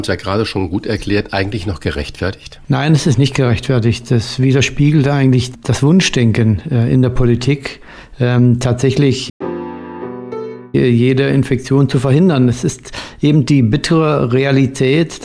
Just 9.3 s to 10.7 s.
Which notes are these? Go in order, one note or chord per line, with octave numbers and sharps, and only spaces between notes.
F2 D3 F3 B3 G4
B2 G3 B3
A4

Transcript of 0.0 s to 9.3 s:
es ja gerade schon gut erklärt, eigentlich noch gerechtfertigt? Nein, es ist nicht gerechtfertigt. Das widerspiegelt eigentlich das Wunschdenken äh, in der Politik ähm, tatsächlich